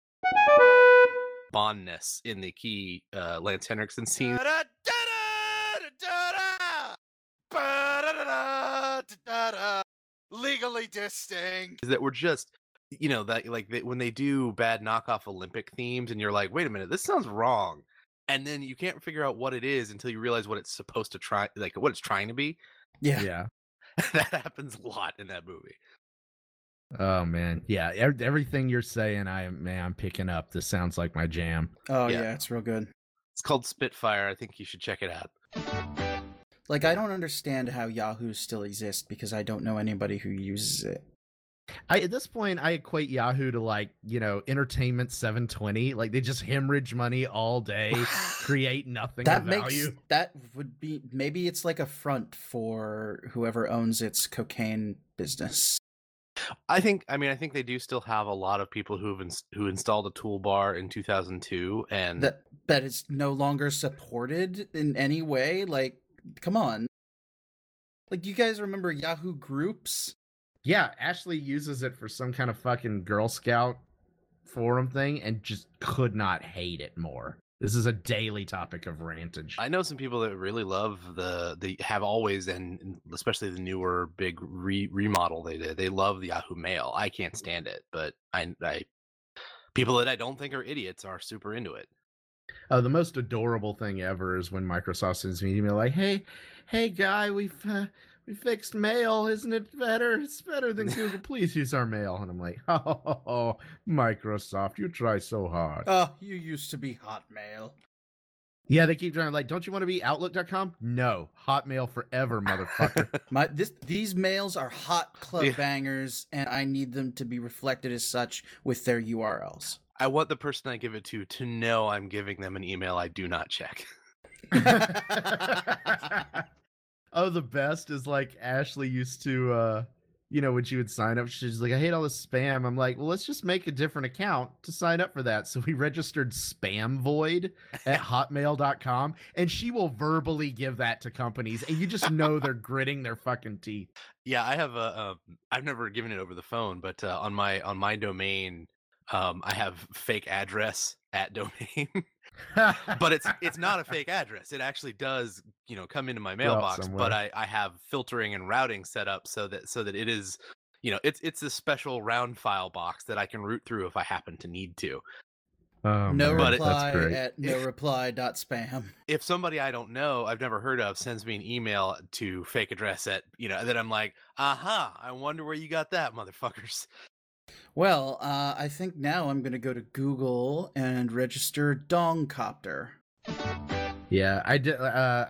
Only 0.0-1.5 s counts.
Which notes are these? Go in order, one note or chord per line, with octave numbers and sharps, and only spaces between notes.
F#5
G#5
D5
B4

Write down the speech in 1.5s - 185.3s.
bondness in the key uh lance henriksen scene Legally distinct. is that we're just you know that like they, when they do bad knockoff olympic themes and you're like wait a minute this sounds wrong and then you can't figure out what it is until you realize what it's supposed to try like what it's trying to be Yeah. Yeah. that happens a lot in that movie Oh man. Yeah. everything you're saying, I man, I'm picking up. This sounds like my jam. Oh Yeah. yeah, it's real good. it's called spitfire i think you should check it out Like I don't understand how Yahoo still exists because I don't know anybody who uses it. I at this point I equate Yahoo to like, you know, entertainment 720. Like they just hemorrhage money all day, create nothing that of makes value. that would be maybe it's like a front for whoever owns its cocaine business. I think. I mean, I think they do still have a lot of people who've ins- who installed a toolbar in 2002, and That that is no longer supported in any way. Like, come on. Like you guys remember Yahoo groups? Yeah, Ashley uses it for some kind of fucking Girl Scout forum thing and just could not hate it more. This is a daily topic of rantage. I know some people that really love the the have always and especially the newer big re- remodel they did. They love the Yahoo Mail. I can't stand it, but I I people that I don't think are idiots are super into it. Oh, the most adorable thing ever is when Microsoft sends me an email like, "Hey, hey, guy, we've uh, we fixed mail. Isn't it better? It's better than Google. Please use our mail." And I'm like, "Oh, Microsoft, you try so hard." Oh, you used to be Hotmail. yeah, they keep trying. Like, don't you want to be Outlook.com? No, Hotmail forever, motherfucker. My this these mails are hot club Yeah. bangers, and I need them to be reflected as such with their URLs. I want the person I give it to to know I'm giving them an email I do not check. Oh, the best is like Ashley used to uh you know, when she would sign up, she's like, I hate all this spam. I'm like, well, let's just make a different account to sign up for that. So we registered spam void at hotmail.com and she will verbally give that to companies. And you just know they're gritting their fucking teeth. Yeah, I have a. Um, I've never given it over the phone, but uh, on my on my domain, um, I have fake address at domain. but it's it's not a fake address. It actually does, you know, come into my mailbox. But I I have filtering and routing set up so that so that it is, you know, it's it's a special round file box that I can route through if I happen to need to. Oh, no man, But it- reply that's great. at no reply dot spam. if somebody I don't know, I've never heard of, sends me an email to fake address at you know, then I'm like, aha, I wonder where you got that, motherfuckers. Well, uh, I think now I'm going to go to Google and register Dongcopter. Yeah, I did. Uh,